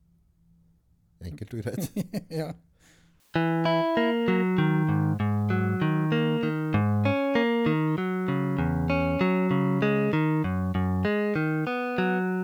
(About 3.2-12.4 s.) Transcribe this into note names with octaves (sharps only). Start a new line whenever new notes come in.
E3
E4
A#3
F#3
D#3
G#2
G#2
F#3
D#3
A#3
D#3
G#2
C#4
A#3
D#3
F#3
C#3
E2
C#4
F#3
C#3
G#3
D#3
F#2
F#2
G#3
D#3
B3
F#3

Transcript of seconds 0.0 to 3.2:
Enkelt og greit. ja.